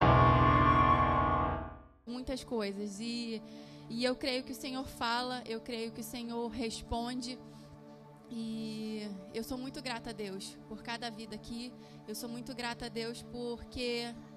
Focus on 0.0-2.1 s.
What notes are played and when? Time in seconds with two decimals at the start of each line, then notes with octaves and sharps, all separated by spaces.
0.01 F#1 B1 E2 D4 C6 C#6